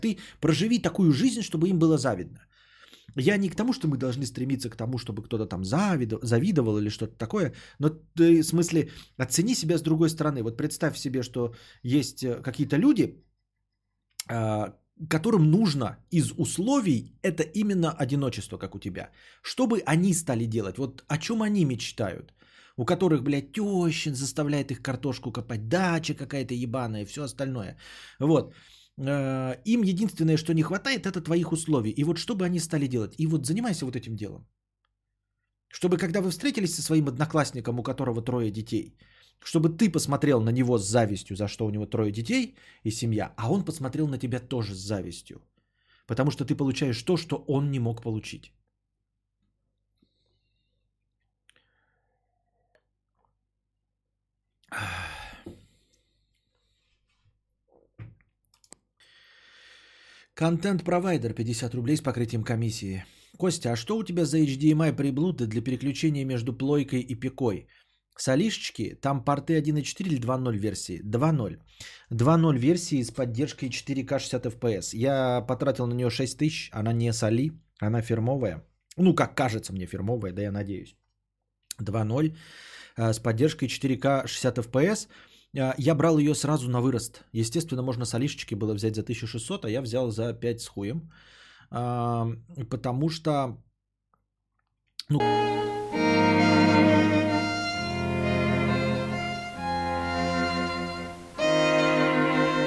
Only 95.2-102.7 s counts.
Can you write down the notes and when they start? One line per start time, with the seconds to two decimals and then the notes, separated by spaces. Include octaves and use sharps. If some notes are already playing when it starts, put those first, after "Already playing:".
Already playing: A#2 A#3 D#4 G#4
95.93 G#2 F3 A#3 D#4 A#4
96.38 F5
96.84 D#5
97.29 F5
97.74 F2 C3 G#3 F4
98.21 D#5
98.66 C5
99.11 F5
99.57 F2 F3 C4 F4 G#5
100.02 F5
101.39 D#3 C4 F4 D#5
102.30 C5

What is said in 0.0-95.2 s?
ты проживи такую жизнь, чтобы им было завидно. Я не к тому, что мы должны стремиться к тому, чтобы кто-то там завидовал, или что-то такое, но ты, в смысле, оцени себя с другой стороны. Вот представь себе, что есть э, какие-то люди, а, которым нужно из условий это именно одиночество, как у тебя. Что бы они стали делать? Вот о чем они мечтают? У которых, блядь, тещин заставляет их картошку копать, дача какая-то ебаная все остальное. Вот. Э, им единственное, что не хватает, это твоих условий. И вот что бы они стали делать? И вот занимайся вот этим делом. Чтобы когда вы встретились со своим одноклассником, у которого трое детей, чтобы ты посмотрел на него с завистью, за что у него трое детей и семья, а он посмотрел на тебя тоже с завистью. Потому что ты получаешь то, что он не мог получить. Контент-провайдер 50 рублей с покрытием комиссии. Костя, а что у тебя за HDMI приблуды для переключения между плойкой и пикой? Солишечки, там порты 1.4 или 2.0 версии? 2.0. 2.0 версии с поддержкой 4К 60 FPS. Я потратил на нее 6 тысяч, она не соли, она фирмовая. Ну, как кажется мне фирмовая, да я надеюсь. 2.0 э, с поддержкой 4К 60 FPS. А, я брал ее сразу на вырост. Естественно, можно с Алишечки было взять за 1600, а я взял за 5 с хуем. А, потому что, ну,